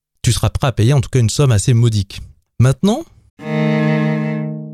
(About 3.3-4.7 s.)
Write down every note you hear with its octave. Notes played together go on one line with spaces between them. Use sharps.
D#3 A3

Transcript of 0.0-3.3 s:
Tu seras prêt à payer en tout cas une somme assez modique. Maintenant,